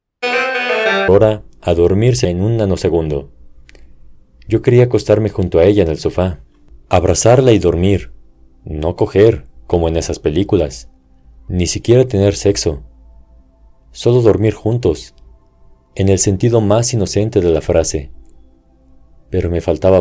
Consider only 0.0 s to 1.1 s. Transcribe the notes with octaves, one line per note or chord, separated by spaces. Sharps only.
B3
C4
B3
A3
G3